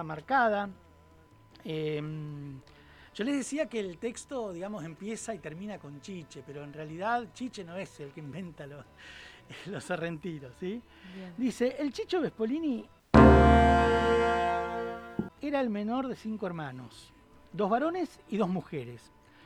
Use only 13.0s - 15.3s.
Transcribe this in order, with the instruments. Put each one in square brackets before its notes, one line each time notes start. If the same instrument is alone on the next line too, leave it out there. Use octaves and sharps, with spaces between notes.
[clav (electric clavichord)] D2 C3 [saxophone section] F3 A#3